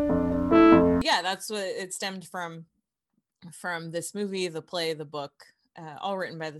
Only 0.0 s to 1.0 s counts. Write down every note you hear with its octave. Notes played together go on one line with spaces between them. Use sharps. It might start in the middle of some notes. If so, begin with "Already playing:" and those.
Already playing: D4
F2
D4
A3 E4
F2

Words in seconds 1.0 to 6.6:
yeah that's what it stemmed from from this movie the play the book uh, all written by the